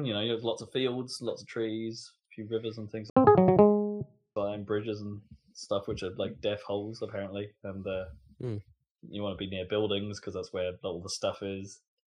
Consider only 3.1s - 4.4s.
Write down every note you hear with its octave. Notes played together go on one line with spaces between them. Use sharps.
C4
G#4
F#3
F#3
G#3